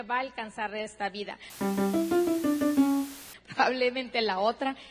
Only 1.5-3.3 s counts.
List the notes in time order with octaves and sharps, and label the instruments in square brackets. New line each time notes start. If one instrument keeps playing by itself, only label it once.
[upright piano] G3
G3
E4
F4
E4
D4
D4
C#4